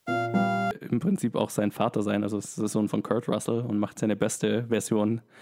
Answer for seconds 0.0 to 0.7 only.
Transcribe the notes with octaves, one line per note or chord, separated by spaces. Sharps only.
A#2 F5
G3 F5